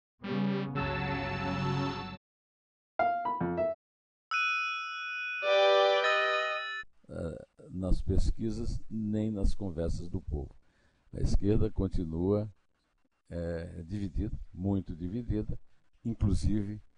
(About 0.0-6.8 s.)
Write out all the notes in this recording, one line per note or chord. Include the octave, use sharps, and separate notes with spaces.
C#3 G3 B3 C#4
G1 C#2 C#3 F#3 A5 E6
F5
B5
F2
E5
E6 F#6 D#7
G4 B4 D5 G5
D#5 E6 A6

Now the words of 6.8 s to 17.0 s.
uh, nas pesquisas nem nas conversas do povo. A esquerda continua é, dividida, muito dividida, inclusive